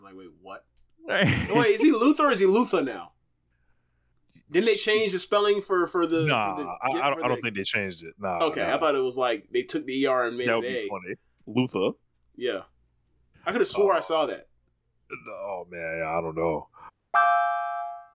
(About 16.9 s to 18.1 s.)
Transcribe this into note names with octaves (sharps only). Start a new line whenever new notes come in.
F5 G#5 D6 E6 G6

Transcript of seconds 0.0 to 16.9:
I'm like, wait, what? Wait, is he Luther or is he Luther now? Didn't they change the spelling for for the? nah, for the, I, I, don't, I don't think they changed it. Nah. Okay, nah. I thought it was like they took the ER and made that it would A. be funny. Luther. Yeah, I could have swore I saw that. Oh man, I don't know.